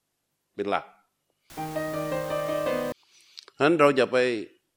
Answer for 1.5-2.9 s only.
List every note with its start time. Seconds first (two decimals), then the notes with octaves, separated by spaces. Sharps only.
1.57 D#3 G5
1.75 D#4 D#5
1.93 D#3 D5
2.11 D#3 C5
2.30 D#4 D5
2.48 D#4 D5
2.66 B3 C5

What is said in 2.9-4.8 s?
ฉะนั้นเราจะไป